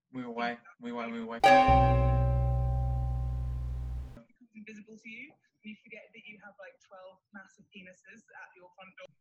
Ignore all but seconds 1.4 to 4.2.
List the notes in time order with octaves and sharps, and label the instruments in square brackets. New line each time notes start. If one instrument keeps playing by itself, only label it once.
[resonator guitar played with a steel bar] C4 C#5 G5
[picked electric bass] B1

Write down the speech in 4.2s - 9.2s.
It becomes invisible to you, and you forget that you have like 12 massive penises at your front door.